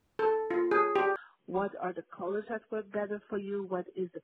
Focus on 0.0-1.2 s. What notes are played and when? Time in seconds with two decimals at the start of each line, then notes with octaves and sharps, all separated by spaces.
0.19 A4
0.51 F4
0.71 G#4
0.96 G4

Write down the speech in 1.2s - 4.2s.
What are the colors that work better for you? What is the